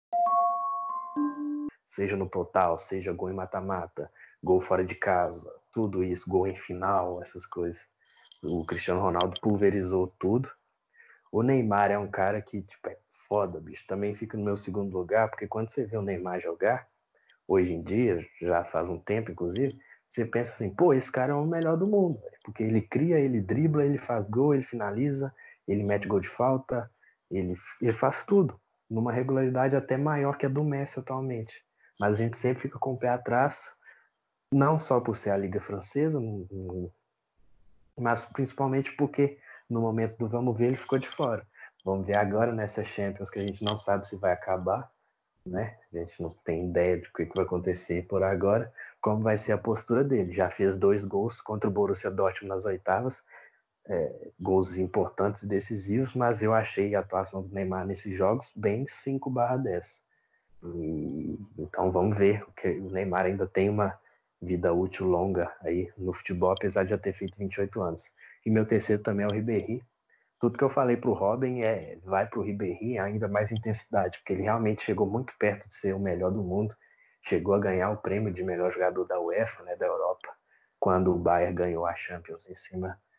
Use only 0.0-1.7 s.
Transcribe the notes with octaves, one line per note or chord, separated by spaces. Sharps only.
F5
C#6
C6
D4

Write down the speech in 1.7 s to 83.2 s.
seja no total, seja gol em mata-mata, gol fora de casa, tudo isso, gol em final, essas coisas. O Cristiano Ronaldo pulverizou tudo. O Neymar é um cara que, tipo, é foda, bicho. Também fica no meu segundo lugar, porque quando você vê o Neymar jogar, hoje em dia, já faz um tempo, inclusive, você pensa assim, pô, esse cara é o melhor do mundo, porque ele cria, ele dribla, ele faz gol, ele finaliza, ele mete gol de falta, ele, ele faz tudo, numa regularidade até maior que a do Messi atualmente. Mas a gente sempre fica com o pé atrás, não só por ser a Liga Francesa, mas principalmente porque no momento do vamos ver ele ficou de fora. Vamos ver agora nessa Champions que a gente não sabe se vai acabar, né? A gente não tem ideia de o que vai acontecer por agora, como vai ser a postura dele. Já fez dois gols contra o Borussia Dortmund nas oitavas, é, gols importantes e decisivos, mas eu achei a atuação do Neymar nesses jogos bem 5/10. E, então vamos ver, o Neymar ainda tem uma vida útil longa aí no futebol, apesar de já ter feito 28 anos. E meu terceiro também é o Ribéry. Tudo que eu falei para o Robin é vai para o Ribéry ainda mais intensidade, porque ele realmente chegou muito perto de ser o melhor do mundo, chegou a ganhar o prêmio de melhor jogador da UEFA, né, da Europa, quando o Bayern ganhou a Champions em cima